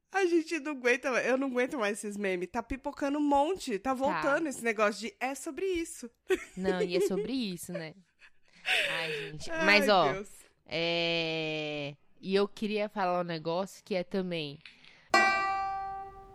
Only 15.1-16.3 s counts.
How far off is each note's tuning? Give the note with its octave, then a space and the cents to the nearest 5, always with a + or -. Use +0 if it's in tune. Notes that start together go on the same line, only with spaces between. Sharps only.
G4 -10